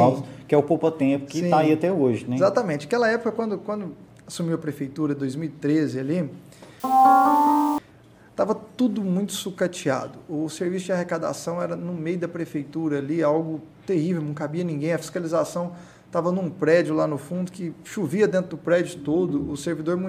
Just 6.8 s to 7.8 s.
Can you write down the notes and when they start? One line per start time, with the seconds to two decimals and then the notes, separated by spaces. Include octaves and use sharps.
6.84 C4
7.05 C#4
7.25 D4
7.46 D#4